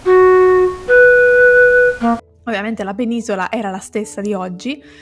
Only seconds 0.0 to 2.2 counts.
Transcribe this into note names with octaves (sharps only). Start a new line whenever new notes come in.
F#4
B4
A#3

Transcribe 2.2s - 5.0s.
Ovviamente la penisola era la stessa di oggi